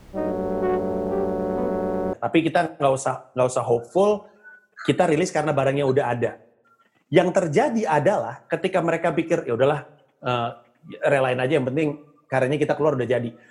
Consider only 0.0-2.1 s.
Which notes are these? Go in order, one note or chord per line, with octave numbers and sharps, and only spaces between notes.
G2 F#3 A3 D#4
F#4
G4
B3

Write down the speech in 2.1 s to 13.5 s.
Tapi kita nggak usah nggak usah hopeful. Kita rilis karena barangnya udah ada. Yang terjadi adalah ketika mereka pikir ya udahlah uh, relain aja yang penting karyanya kita keluar udah jadi